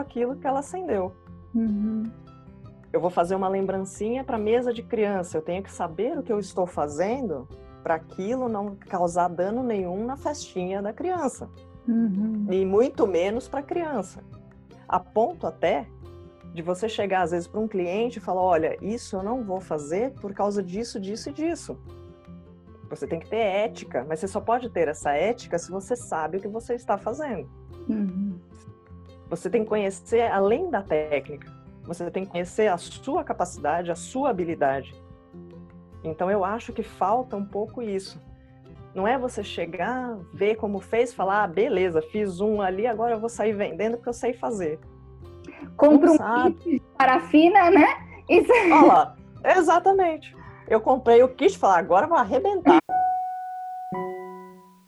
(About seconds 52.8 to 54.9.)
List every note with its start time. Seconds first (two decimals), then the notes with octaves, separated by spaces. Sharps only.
52.89 F#5
53.92 F#3 B5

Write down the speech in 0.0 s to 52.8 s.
aquilo que ela acendeu. Uhum. Eu vou fazer uma lembrancinha para mesa de criança, eu tenho que saber o que eu estou fazendo para aquilo não causar dano nenhum na festinha da criança. Uhum. E muito menos para a criança. A ponto até de você chegar às vezes para um cliente e falar, olha, isso eu não vou fazer por causa disso, disso e disso. Você tem que ter ética, mas você só pode ter essa ética se você sabe o que você está fazendo. Uhum. Você tem que conhecer além da técnica. Você tem que conhecer a sua capacidade, a sua habilidade. Então eu acho que falta um pouco isso. Não é você chegar, ver como fez, falar, ah, beleza, fiz um ali, agora eu vou sair vendendo porque eu sei fazer compra um kit de parafina, né? Isso... Olha lá, exatamente. Eu comprei o kit e falei, agora vou arrebentar.